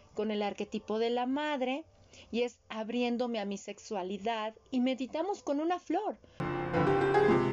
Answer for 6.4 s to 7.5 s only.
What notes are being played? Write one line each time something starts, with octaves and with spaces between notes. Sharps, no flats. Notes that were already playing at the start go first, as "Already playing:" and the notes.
Already playing: F#1 F2 D3 C5
F#1 F2 D3 B4
G4
G4
G#4
C3 F3 G#3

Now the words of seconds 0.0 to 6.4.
con el arquetipo de la madre, y es abriéndome a mi sexualidad y meditamos con una flor,